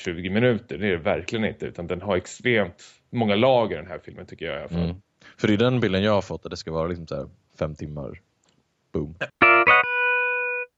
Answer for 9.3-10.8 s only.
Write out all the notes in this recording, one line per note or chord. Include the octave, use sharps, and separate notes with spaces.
F4 A#4 D5 E5
B4 C#5 D#5 F#5
B4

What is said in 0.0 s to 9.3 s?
20 minuter. Det är det verkligen inte. Utan den har extremt många lager den här filmen tycker jag i alla fall. Mm. För det är den bilden jag har fått att det ska vara liksom så här fem timmar. Boom.